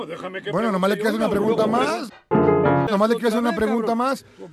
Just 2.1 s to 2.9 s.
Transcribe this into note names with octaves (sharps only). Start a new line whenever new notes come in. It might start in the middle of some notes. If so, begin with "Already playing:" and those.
F#2 D3 F3 G#4
G#4
C#3 F3 D5